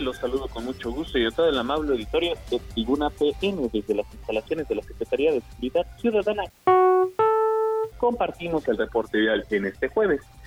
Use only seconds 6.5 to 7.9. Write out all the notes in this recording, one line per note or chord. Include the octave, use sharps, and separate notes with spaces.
F#4
A4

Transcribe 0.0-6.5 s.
Los saludo con mucho gusto y a todo el amable auditorio de Tribuna PM desde las instalaciones de la Secretaría de Seguridad Ciudadana.